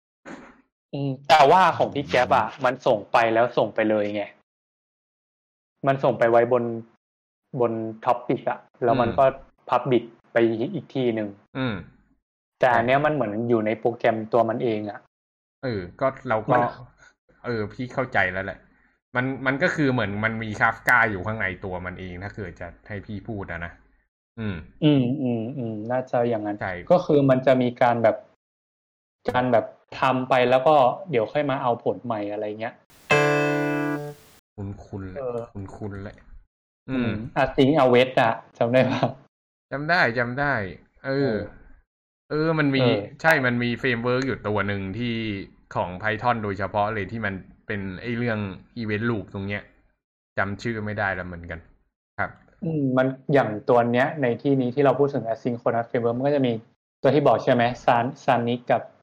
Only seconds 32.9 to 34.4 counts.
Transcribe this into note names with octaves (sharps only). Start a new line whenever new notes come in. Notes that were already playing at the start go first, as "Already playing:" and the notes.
D3 D4 E4 C5